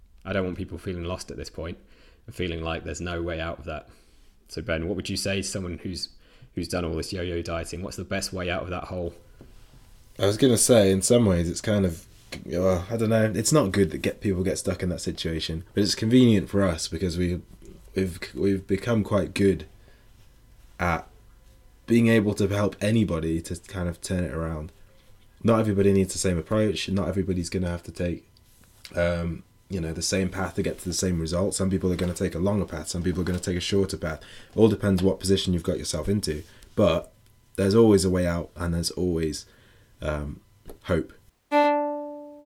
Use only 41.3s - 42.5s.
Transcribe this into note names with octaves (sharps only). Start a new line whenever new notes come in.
D4